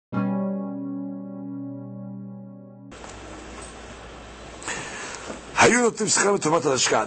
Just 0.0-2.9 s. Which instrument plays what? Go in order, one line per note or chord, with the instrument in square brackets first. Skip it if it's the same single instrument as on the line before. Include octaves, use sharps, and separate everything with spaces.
[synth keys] B2 G3 C#4